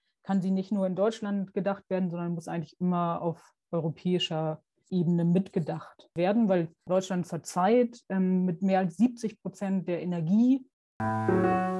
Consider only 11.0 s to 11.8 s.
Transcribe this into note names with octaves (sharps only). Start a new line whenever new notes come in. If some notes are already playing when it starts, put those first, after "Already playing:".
Already playing: A2
F#3
F#4